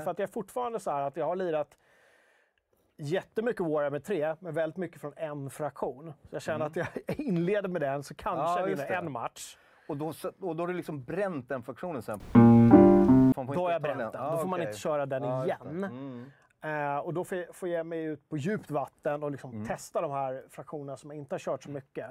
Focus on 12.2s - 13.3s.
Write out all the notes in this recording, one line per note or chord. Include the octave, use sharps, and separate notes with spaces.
A#2
G3 D4 F4
C3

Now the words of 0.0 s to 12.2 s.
För att jag är fortfarande så här att jag har lirat jättemycket Warhammer 3, men väldigt mycket från en fraktion. Så jag känner att jag inleder med den, så kanske Mm. Ja, jag vinner en match. Och då, och då har du liksom bränt den funktionen sen?